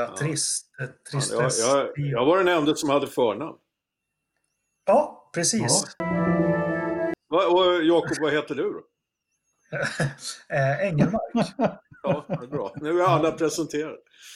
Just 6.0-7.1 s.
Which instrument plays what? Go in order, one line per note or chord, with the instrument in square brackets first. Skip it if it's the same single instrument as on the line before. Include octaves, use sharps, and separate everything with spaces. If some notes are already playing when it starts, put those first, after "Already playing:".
Already playing: [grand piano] E3 F3 [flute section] E4
[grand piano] F3 [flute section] D5
[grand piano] E3
F3
[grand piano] E3 [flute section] A4
[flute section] E4
E4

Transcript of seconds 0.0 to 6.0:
ja. Trist. Tristess. Ja, jag, jag, var den enda som hade förnamn. Ja, precis.